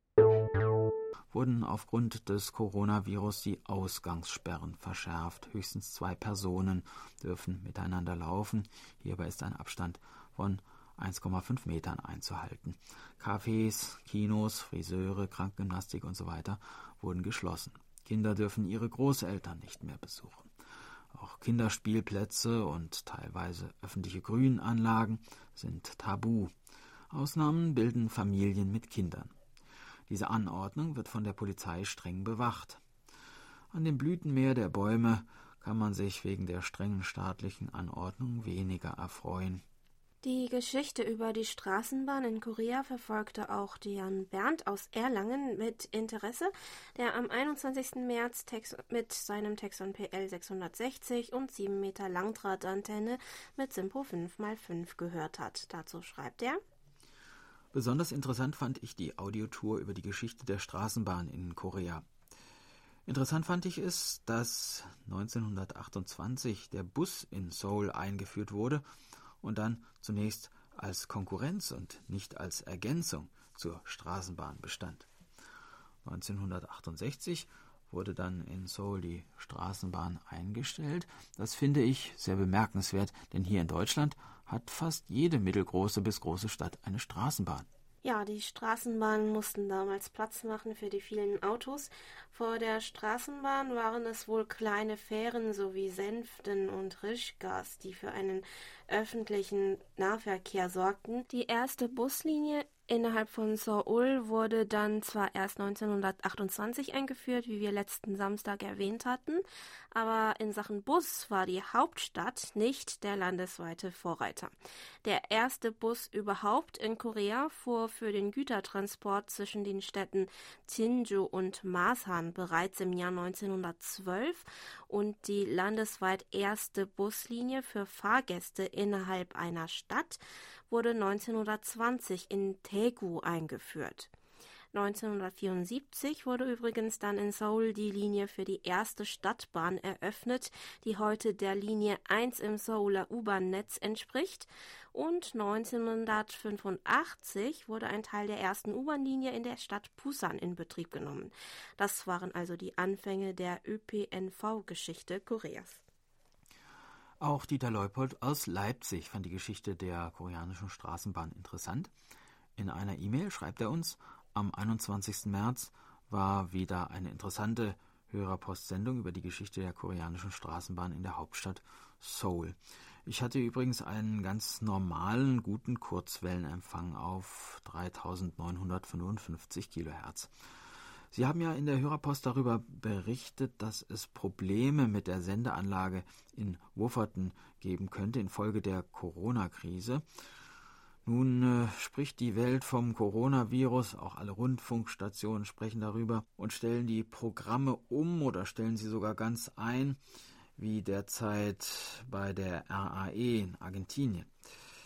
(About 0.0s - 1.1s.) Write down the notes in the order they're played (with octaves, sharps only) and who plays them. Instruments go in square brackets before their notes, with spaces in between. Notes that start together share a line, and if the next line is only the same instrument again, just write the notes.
[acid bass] A2 [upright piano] A4
[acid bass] G2
A2